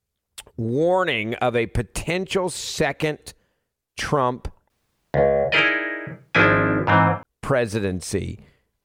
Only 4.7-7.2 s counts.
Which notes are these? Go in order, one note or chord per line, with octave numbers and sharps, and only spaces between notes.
C#2
D#4 E4 G#4 A#4 D5 D#5
G#1 F3 C4 D4 E4 G#5
G#2 E3 C4